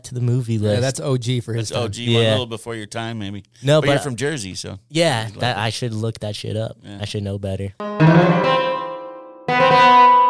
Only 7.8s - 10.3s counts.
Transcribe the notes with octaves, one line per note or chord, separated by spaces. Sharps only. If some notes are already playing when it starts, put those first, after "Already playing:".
Already playing: G#3
D#3
E3
F3
F#3
G3
C4
B3
C4
B3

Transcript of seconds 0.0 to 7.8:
to the movie list. Yeah, that's OG for his It's time. OG, one, Yeah. a little before your time, maybe. No, but, you're but- from Jersey, so Yeah, Like that I should look that shit up. I should know better.